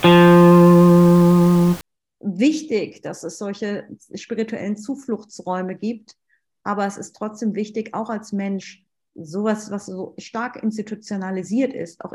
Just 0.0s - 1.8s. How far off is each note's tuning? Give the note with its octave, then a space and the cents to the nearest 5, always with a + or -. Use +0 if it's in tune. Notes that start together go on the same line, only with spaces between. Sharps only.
F3 -5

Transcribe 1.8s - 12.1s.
wichtig, dass es solche spirituellen Zufluchtsräume gibt. Aber es ist trotzdem wichtig, auch als Mensch, sowas, was so stark institutionalisiert ist, auch